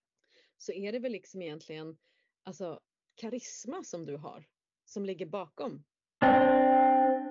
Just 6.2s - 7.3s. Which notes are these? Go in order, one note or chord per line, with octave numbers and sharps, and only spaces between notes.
C4 D4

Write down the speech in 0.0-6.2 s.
så är det väl liksom egentligen alltså karisma som du har som ligger bakom